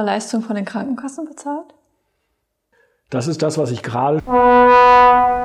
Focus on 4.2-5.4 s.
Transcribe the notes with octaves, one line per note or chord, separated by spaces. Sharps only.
B3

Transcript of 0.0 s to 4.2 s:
Leistung von den Krankenkassen bezahlt? Das ist das, was ich gerade